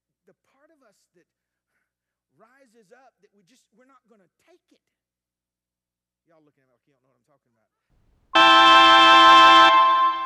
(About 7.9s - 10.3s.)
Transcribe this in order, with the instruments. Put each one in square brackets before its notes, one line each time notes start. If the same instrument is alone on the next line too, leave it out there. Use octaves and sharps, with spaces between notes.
[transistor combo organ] E4 G5 A5 [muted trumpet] C6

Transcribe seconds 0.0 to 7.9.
the part of us that rises up that we just, we're not going to take it. Y'all looking at me like you don't know what I'm talking about.